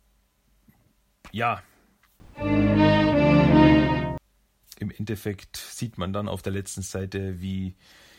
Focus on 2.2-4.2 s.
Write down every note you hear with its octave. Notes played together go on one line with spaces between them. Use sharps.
G#1 G#2 D#3 D4
D#4
D2 C3 F3 D4
D#4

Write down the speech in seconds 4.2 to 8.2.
im Endeffekt sieht man dann auf der letzten Seite, wie